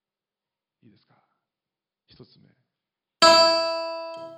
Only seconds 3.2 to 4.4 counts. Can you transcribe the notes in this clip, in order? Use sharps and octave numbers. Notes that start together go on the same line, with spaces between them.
E4